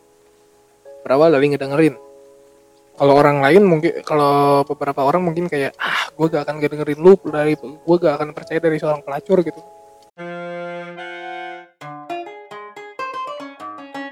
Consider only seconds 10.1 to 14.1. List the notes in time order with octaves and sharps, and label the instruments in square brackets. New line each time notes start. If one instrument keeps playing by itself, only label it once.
[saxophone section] F3
F3 F4 F#5
[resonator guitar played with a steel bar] D3
F4
G#4
G#3
G#4
C5
C5
D5
C#4
G#2
C#4
C#4